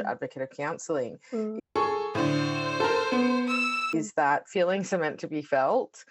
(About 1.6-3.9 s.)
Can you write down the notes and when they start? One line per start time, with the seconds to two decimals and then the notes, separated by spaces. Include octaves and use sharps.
1.75 G#4 A4 C#6
2.15 A2 D3 C5
2.80 A4 A#4
3.12 B3
3.47 E6